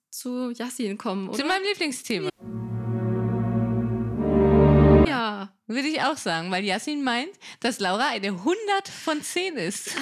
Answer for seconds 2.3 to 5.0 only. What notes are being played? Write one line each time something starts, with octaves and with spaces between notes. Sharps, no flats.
A#1 A2 F#3 A#3
D2 D3 G3 A#3 D#4